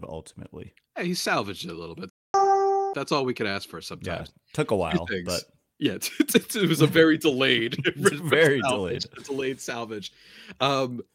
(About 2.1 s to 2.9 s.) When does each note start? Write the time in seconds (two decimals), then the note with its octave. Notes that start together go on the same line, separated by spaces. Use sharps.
2.34 G4